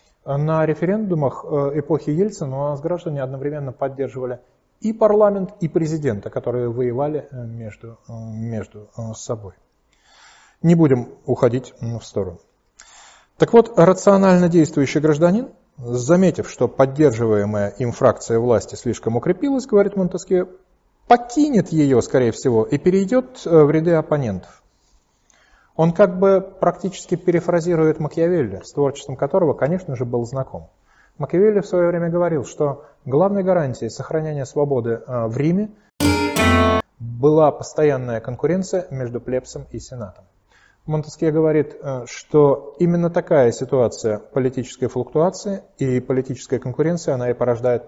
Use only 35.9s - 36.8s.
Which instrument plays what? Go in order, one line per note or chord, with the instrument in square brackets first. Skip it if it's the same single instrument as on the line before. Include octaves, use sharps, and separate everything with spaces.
[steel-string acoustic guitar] D4 G#4 A#4
[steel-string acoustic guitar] F2 B3 D#5 [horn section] A3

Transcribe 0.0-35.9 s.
на референдумах эпохи Ельцина у нас граждане одновременно поддерживали и парламент, и президента, которые воевали э, между, между собой. Не будем уходить в сторону. Так вот, рационально действующий гражданин заметив, что поддерживаемая им фракция власти слишком укрепилась, говорит Монтескье, покинет ее, скорее всего, и перейдет э, в ряды оппонентов. Он как бы практически перефразирует Макиавелли, с творчеством которого, конечно же, был знаком. Макиавелли в свое время говорил, что главной гарантией сохранения свободы э, в Риме